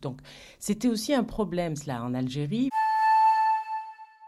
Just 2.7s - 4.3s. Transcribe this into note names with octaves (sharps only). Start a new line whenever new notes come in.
A5